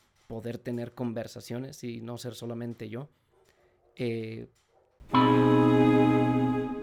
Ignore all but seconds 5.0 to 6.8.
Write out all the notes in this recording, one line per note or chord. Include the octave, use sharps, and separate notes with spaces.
B2 C4 D#4 G#4 B5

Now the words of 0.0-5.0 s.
poder tener conversaciones y no ser solamente yo. Eh,